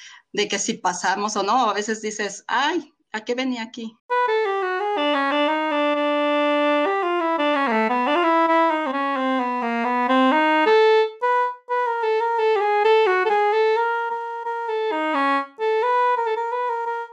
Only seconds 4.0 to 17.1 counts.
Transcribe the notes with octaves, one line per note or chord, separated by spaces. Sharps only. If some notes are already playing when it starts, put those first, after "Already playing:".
B4
A4
G4
F#4
G#4
D4
C#4
D4
D#4
D4
D4
G4
F4
E4
D4
C#4
A#3
A3
B3
D4
F4
E4
E4
D#4
C4
C#4
C4
B3
A#3
B3
C4
D#4
A4
B4
B4
A#4
A4
A#4
A4
G4
G#4
A4
F#4
A4
G#4
A4
A#4
A#4
A#4
A4
D#4
C#4
A4
B4
A#4
A4
A#4
B4
A#4
A#4